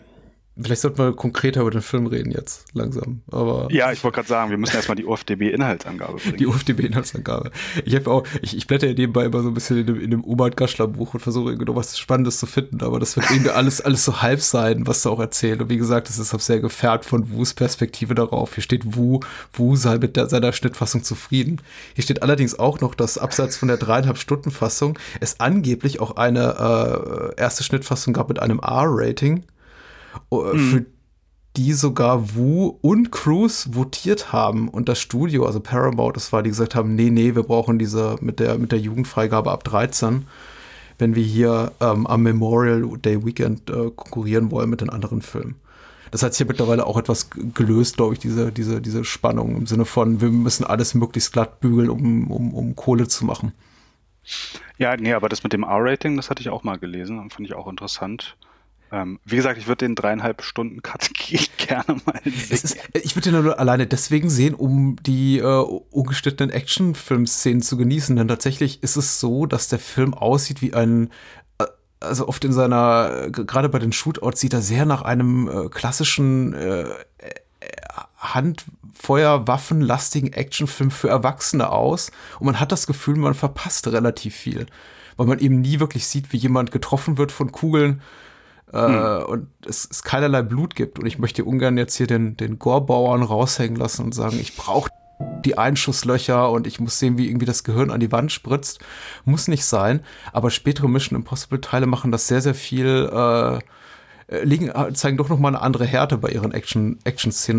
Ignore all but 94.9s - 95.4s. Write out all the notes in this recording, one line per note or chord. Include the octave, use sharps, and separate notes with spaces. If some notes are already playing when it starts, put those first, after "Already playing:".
Already playing: F5
C#3 E3 A#3 C#4 E5